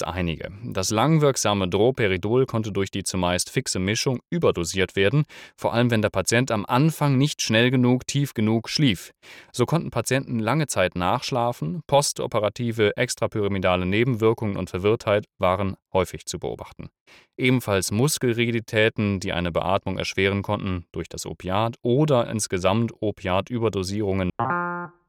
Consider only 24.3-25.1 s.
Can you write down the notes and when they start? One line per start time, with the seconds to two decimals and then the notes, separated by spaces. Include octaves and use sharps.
24.39 A#2
24.45 C3
24.50 F3